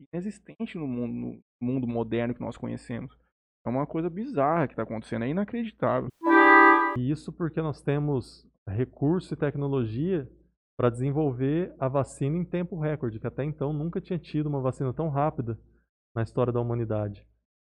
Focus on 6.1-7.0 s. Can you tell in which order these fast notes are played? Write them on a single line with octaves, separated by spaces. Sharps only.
E4 D4 G4 G#4